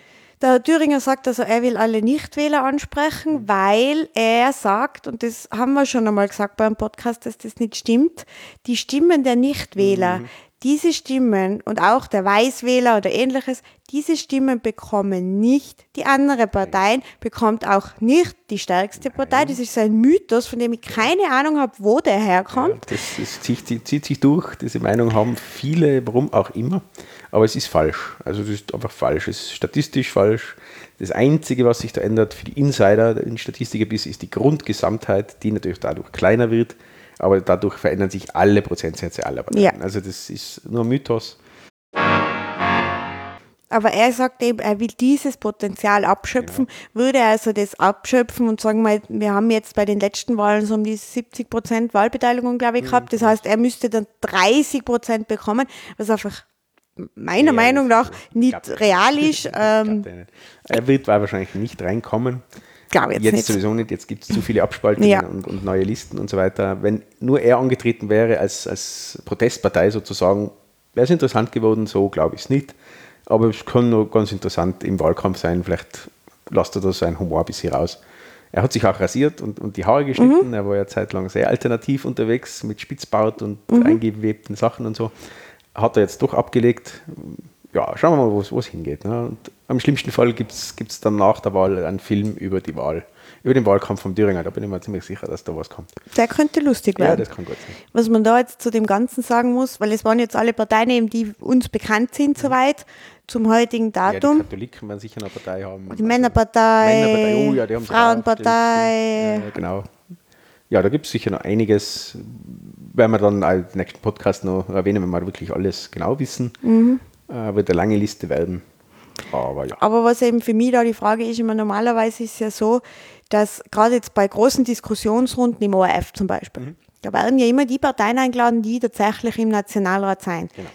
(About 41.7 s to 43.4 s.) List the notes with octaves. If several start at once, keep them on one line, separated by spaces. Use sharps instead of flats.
G2 D#3 F#3 A#3 C#4
F#2 C#3 F3 A#3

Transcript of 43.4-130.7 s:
Aber er sagt eben, er will dieses Potenzial abschöpfen. Würde er also das abschöpfen und sagen mal, wir haben jetzt bei den letzten Wahlen so um die 70 Prozent Wahlbeteiligung, glaube ich, gehabt. Das heißt, er müsste dann 30 Prozent bekommen, was einfach meiner Ja, Meinung nach nicht real ist. Ähm. Er wird wahrscheinlich nicht reinkommen. Glaube Jetzt, jetzt, nicht. sowieso nicht, jetzt gibt es zu viele Abspaltungen Ja. und, und neue Listen und so weiter. Wenn nur er angetreten wäre als, als Protestpartei sozusagen, wäre es interessant geworden, so glaube ich es nicht. Aber es kann nur ganz interessant im Wahlkampf sein, vielleicht lasst er da sein Humor ein bisschen raus. Er hat sich auch rasiert und, und die Haare geschnitten, er war ja zeitlang sehr alternativ unterwegs mit Spitzbart und eingewebten Sachen und so. Hat er jetzt doch abgelegt. Ja, schauen wir mal, wo es- wo es hingeht. Ne? Und am schlimmsten Fall gibt es dann nach der Wahl einen Film über die Wahl, über den Wahlkampf von Thüringer. Da bin ich mir ziemlich sicher, dass da was kommt. Der könnte lustig Ja, werden. das kann gut sein. Was man da jetzt zu dem Ganzen sagen muss, weil es waren jetzt alle Parteien eben, die uns bekannt sind soweit, zum heutigen Mhm. Ja, die Datum. Katholiken werden sicher eine Partei haben. Die Männerpartei, Männerpartei, oh ja, die haben Frauenpartei. Ja, genau. Ja, da gibt es sicher noch einiges, werden wir dann als nächsten Podcast noch erwähnen, wenn wir wirklich alles genau wissen. Mhm. Äh, wird eine lange Liste werden. Aber ja. Aber was eben für mich da die Frage ist, immer normalerweise ist es ja so, dass gerade jetzt bei großen Diskussionsrunden im ORF zum Beispiel, Mhm. da werden ja immer die Parteien eingeladen, die tatsächlich im Nationalrat sein. Genau.